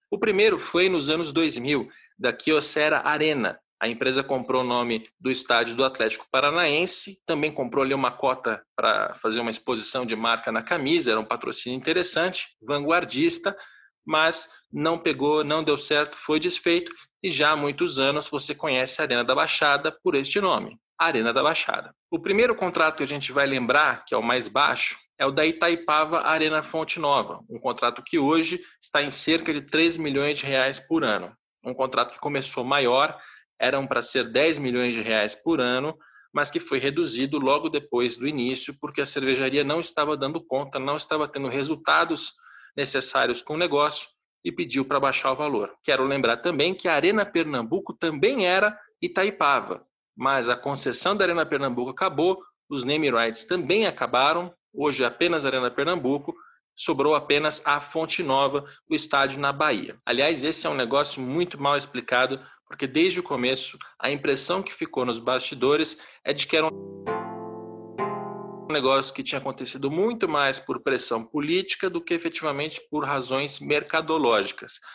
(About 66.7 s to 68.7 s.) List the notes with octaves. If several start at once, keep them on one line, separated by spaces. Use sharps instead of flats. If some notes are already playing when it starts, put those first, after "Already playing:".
Already playing: G2 E3
A2 F3 A3 C4
C3 F3 G#3 C4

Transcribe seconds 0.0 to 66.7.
O primeiro foi nos anos 2000, da Kyocera Arena. A empresa comprou o nome do estádio do Atlético Paranaense, também comprou ali uma cota para fazer uma exposição de marca na camisa, era um patrocínio interessante, vanguardista, mas não pegou, não deu certo, foi desfeito e já há muitos anos você conhece a Arena da Baixada por este nome, Arena da Baixada. O primeiro contrato que a gente vai lembrar, que é o mais baixo, é o da Itaipava Arena Fonte Nova, um contrato que hoje está em cerca de 3 milhões de reais por ano. Um contrato que começou maior, eram para ser 10 milhões de reais por ano, mas que foi reduzido logo depois do início, porque a cervejaria não estava dando conta, não estava tendo resultados necessários com o negócio e pediu para baixar o valor. Quero lembrar também que a Arena Pernambuco também era Itaipava, mas a concessão da Arena Pernambuco acabou, os name rights também acabaram, hoje é apenas Arena Pernambuco, sobrou apenas a Fonte Nova, o estádio na Bahia. Aliás, esse é um negócio muito mal explicado porque desde o começo a impressão que ficou nos bastidores é de que era um